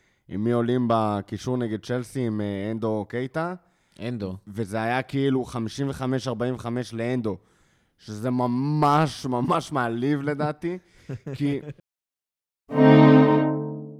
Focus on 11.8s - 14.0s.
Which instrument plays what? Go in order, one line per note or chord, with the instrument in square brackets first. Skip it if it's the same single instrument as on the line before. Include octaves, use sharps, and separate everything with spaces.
[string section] D3 A3 C4 D#4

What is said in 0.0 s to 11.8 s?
עם מי עולים בקישור נגד צ'לסי עם אה, אנדו קייטה, אנדו. וזה היה כאילו 55-45 לאנדו. שזה ממש ממש מעליב לדעתי, כי,